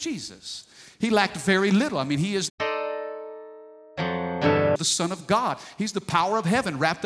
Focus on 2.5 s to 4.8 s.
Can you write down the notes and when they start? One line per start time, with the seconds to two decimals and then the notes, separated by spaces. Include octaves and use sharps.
2.60 D#4 A4 D5 D#5 A#5 C6
3.97 F2 F3 F#3
4.41 E2 G2 B2 D3 A4 E5